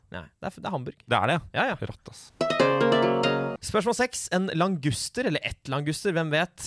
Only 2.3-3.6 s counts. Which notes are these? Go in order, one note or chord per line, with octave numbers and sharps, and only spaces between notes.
E5
D#5
C#3 C5 D5
A#3
D5 E5
F#3
C#3 D#5 F5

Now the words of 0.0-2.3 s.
Nei, det er, det er Hamburg. Det er det, Ja, ja. ja. Rått, ass.